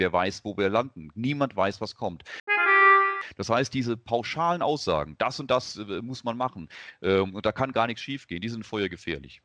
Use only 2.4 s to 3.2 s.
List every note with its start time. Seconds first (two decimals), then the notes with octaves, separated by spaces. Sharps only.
2.49 G#4
2.57 F4
2.66 G4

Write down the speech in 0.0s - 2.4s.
Wer weiß, wo wir landen? Niemand weiß, was kommt.